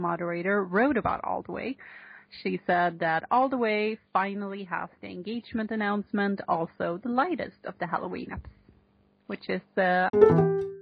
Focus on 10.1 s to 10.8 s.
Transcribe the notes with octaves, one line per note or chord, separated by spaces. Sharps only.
G#3
A4
E3
G4